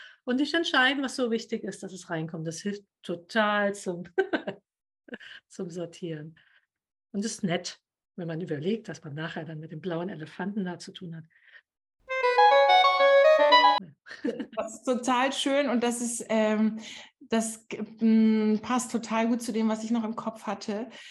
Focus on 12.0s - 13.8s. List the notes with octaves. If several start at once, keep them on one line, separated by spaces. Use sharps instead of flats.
C5
B4
G#5
C#5
F#5
C#6
C#5
D#5
D4
B5
G#5